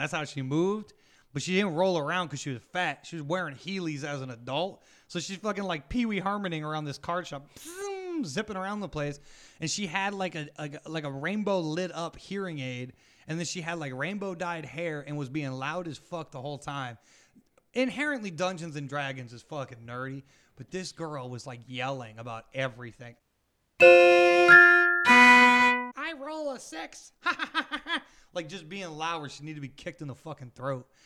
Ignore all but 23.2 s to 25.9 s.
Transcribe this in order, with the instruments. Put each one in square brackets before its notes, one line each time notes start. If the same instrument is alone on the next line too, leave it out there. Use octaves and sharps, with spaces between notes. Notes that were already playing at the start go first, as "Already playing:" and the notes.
[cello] F4 [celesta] C5 E7
[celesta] F6 G#6 A6
[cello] B3 B4